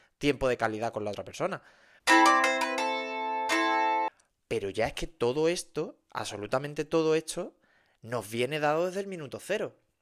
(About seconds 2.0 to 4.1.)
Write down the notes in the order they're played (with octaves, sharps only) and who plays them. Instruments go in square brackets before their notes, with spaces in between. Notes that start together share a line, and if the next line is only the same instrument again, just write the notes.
[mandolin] C4 E4 A4 B5
D5
C5
B4
A4
C4 E4 A4